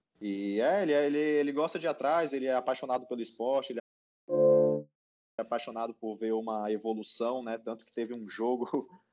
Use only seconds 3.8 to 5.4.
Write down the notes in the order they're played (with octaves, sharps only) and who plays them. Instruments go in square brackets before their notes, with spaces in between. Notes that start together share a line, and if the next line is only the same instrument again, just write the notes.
[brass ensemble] D3 A3 D4 F4 C5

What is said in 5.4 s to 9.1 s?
é apaixonado por ver uma evolução, né? Tanto que teve um jogo